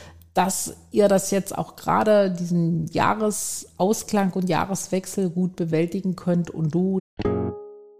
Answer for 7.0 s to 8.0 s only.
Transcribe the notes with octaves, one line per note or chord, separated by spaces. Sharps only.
G#2
F#2 A#2 G#4